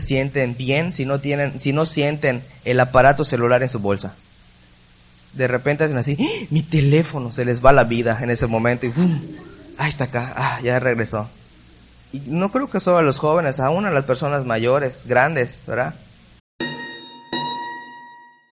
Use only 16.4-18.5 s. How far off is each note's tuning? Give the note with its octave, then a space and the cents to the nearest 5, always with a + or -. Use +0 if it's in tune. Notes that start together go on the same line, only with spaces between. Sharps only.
A#5 +10
A#5 +40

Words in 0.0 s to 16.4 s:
sienten bien si no tienen, si no sienten el aparato celular en su bolsa. De repente hacen así, ¡Ah! mi teléfono, se les va la vida en ese momento y ahí está acá, ah, ya regresó. Y no creo que solo a los jóvenes, aún a las personas mayores, grandes, ¿verdad?